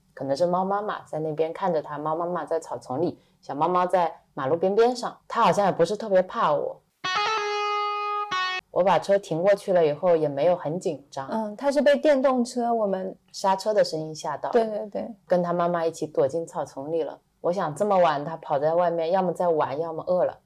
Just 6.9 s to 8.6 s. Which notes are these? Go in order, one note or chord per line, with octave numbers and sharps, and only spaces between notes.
F#4
G#4
A4
G#4
F#4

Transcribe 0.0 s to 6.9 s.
可能是猫妈妈在那边看着它，猫妈妈在草丛里，小猫猫在马路边边上，它好像也不是特别怕我。